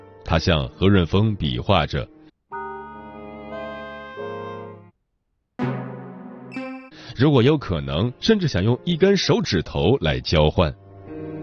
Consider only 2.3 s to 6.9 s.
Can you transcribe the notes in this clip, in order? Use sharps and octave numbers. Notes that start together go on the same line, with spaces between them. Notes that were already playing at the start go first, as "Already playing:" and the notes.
D2 G4 G#4 A#5 D#6 F#6
G#2
C5 E5
G#2 F3 A#3 G#4 C#5
C3 F#3 G#3 B3
C4 D7 E7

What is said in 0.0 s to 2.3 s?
他向何润峰比划着。